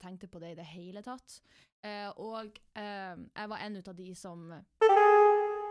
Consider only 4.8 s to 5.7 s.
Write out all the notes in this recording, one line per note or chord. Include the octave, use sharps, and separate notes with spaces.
A4
G4
G#4